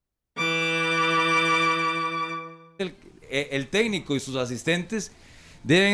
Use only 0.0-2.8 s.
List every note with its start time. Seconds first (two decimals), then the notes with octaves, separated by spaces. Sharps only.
0.38 E3 D6